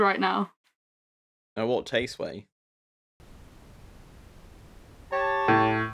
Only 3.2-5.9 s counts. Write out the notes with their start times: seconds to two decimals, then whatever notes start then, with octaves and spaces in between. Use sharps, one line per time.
5.11 G4 C#5 A5
5.48 A2